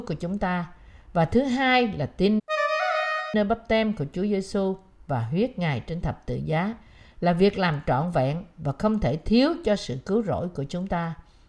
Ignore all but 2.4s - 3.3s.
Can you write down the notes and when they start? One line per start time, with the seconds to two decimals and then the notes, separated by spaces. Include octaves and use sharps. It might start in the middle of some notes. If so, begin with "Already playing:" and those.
2.50 D#5
2.57 D5
2.68 D#5
2.80 F#5
2.92 D#5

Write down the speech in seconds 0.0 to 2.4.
của chúng ta và thứ hai là tin